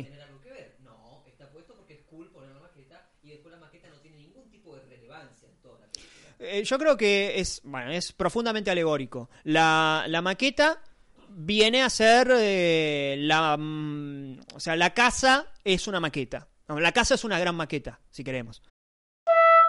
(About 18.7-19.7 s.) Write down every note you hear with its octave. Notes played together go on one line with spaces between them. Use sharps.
E5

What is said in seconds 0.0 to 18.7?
a tener algo que ver? No, está puesto porque es cool poner una maqueta y después la maqueta no tiene ningún tipo de relevancia en toda la película. Eh, yo creo que es, bueno, es profundamente alegórico. La, la maqueta viene a ser eh, la, mm, o sea, la casa es una maqueta. No, la casa es una gran maqueta, si queremos.